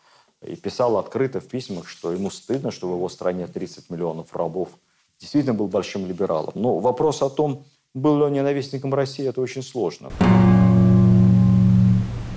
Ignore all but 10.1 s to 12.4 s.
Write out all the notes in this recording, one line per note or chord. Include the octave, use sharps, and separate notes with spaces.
F#2 A#2